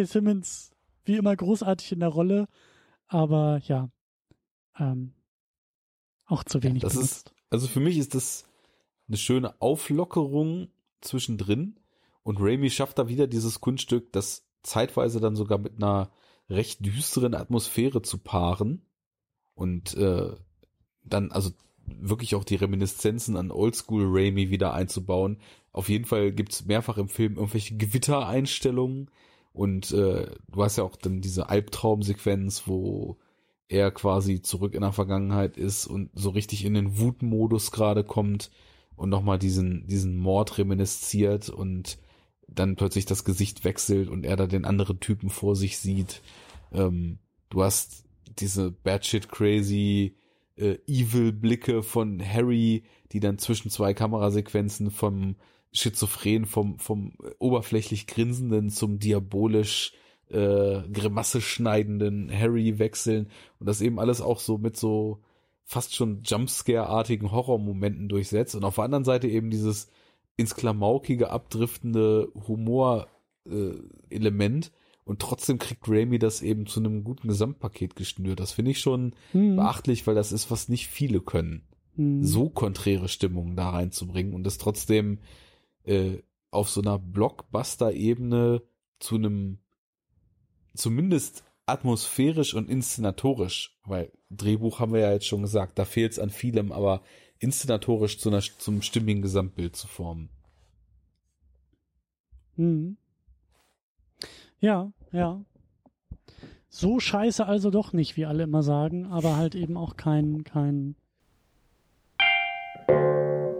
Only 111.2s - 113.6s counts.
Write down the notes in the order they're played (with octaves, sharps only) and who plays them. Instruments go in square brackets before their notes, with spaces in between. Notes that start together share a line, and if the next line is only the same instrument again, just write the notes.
[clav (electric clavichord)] F5 G5
[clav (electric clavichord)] D2 [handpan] F#4 C5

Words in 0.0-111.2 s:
Simmons wie immer großartig in der Rolle, aber ja, ähm, auch zu wenig das benutzt. ist, also für mich ist das eine schöne Auflockerung zwischendrin und Raimi schafft da wieder dieses Kunststück, das zeitweise dann sogar mit einer recht düsteren Atmosphäre zu paaren und äh, dann also wirklich auch die Reminiszenzen an Oldschool Raimi wieder einzubauen. Auf jeden Fall gibt's mehrfach im Film irgendwelche Gewittereinstellungen und äh, du hast ja auch dann diese Albtraumsequenz, wo er quasi zurück in der Vergangenheit ist und so richtig in den Wutmodus gerade kommt und nochmal diesen, diesen Mord reminisziert und dann plötzlich das Gesicht wechselt und er da den anderen Typen vor sich sieht. Ähm, du hast diese batshit crazy äh, evil Blicke von Harry, die dann zwischen zwei Kamerasequenzen vom schizophren, vom, vom oberflächlich grinsenden zum diabolisch äh, Grimasse schneidenden Harry wechseln und das eben alles auch so mit so fast schon Jumpscare-artigen Horrormomenten durchsetzt und auf der anderen Seite eben dieses ins Klamaukige abdriftende Humor-Element und trotzdem kriegt Raimi das eben zu einem guten Gesamtpaket geschnürt. Das finde ich schon Hm, beachtlich, weil das ist, was nicht viele können hm. so konträre Stimmungen da reinzubringen und das trotzdem äh, auf so einer Blockbuster-Ebene zu einem zumindest atmosphärisch und inszenatorisch, weil Drehbuch haben wir ja jetzt schon gesagt, da fehlt es an vielem, aber inszenatorisch zu einer, zum stimmigen Gesamtbild zu formen. Mhm. Ja, ja. So scheiße also doch nicht, wie alle immer sagen, aber halt eben auch kein, kein,